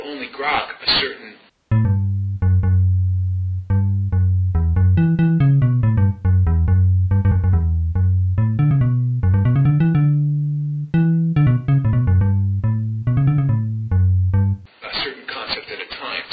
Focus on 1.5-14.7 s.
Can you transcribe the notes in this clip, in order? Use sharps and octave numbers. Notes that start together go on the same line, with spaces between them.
A2
G2
F#2
F#2
G2
F#2
E2
F#2
E3
E3
C#3
B2
A2
G2
F#2
E2
F#2
G2
G2
F#2
F#2
E2
F#2
A2
D3
C#3
B2
F#2
G2
B2
C#3
D3
E3
D3
E3
D3
B2
C#3
A2
B2
F#2
G2
A2
B2
C#3
D3
C#3
A2
F#2
G2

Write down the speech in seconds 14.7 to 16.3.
a certain concept at a time.